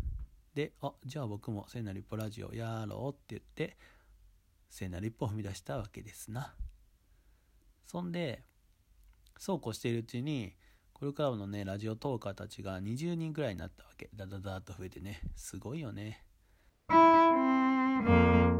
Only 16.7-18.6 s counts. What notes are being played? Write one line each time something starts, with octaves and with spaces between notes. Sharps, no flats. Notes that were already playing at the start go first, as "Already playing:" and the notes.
E4
C4
F2 A#3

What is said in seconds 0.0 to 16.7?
で、あ、じゃあ僕も聖なる一歩ラジオやろうって言って、聖なる一歩を踏み出したわけですな。そんで、そうこうしているうちに、これからのね、ラジオトーカーたちが20人くらいになったわけ。ダダダーっと増えてね。すごいよね。